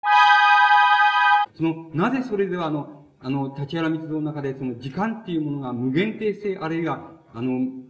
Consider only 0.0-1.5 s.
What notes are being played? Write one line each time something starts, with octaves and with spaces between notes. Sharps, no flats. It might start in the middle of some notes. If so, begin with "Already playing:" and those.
G#5 B5 D#6 G6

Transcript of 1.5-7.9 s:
その、なぜそれではあの、あの、立原密造の中でその時間っていうものが無限定性、あるいは、あの、